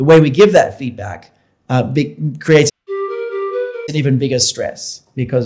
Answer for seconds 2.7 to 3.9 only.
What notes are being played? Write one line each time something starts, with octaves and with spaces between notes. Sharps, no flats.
G4
A#4
G4
B4
A#4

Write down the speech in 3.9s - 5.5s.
an even bigger stress because